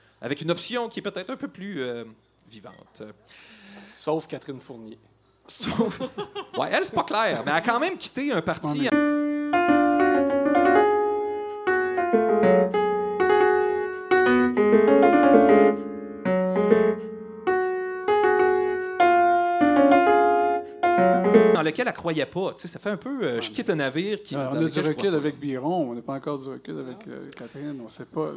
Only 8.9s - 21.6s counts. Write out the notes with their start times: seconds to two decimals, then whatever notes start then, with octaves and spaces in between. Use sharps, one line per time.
8.92 D4
9.53 F4
9.68 D4
10.00 F#4
10.14 C#4
10.30 C#4
10.45 D4
10.55 F4
10.65 F#4
10.75 G#4
11.67 F#4
11.97 F4
12.13 A3
12.29 G#3
12.43 F#3
12.74 G#4
13.20 F#4
13.29 G#4
13.41 F#4
14.11 F#4
14.26 B3
14.57 G#3
14.72 A3
14.88 C#4
15.03 F4
15.13 D4
15.23 C#4
15.34 A3
15.49 G#3
16.25 F#3
16.56 G#3
16.71 A3
17.47 F#4
18.08 G#4
18.23 F#4
18.39 F#4
19.00 F4
19.61 D4
19.76 C#4
19.91 F4
20.07 G#4
20.83 F4
20.98 F#3
21.14 F#3
21.24 G#3
21.34 A3